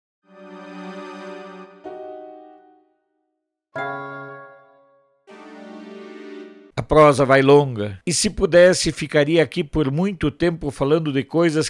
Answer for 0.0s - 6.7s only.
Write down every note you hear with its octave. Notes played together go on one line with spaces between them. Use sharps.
F#3 G3 D4 D5 D#6 G6
D#4 F#4 G4
C#3 C#5 E5 F5 G5 B5 F6 G#6
G3 A3 D4 D#4 F#4 G4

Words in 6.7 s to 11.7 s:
A prosa vai longa, e se pudesse ficaria aqui por muito tempo falando de coisas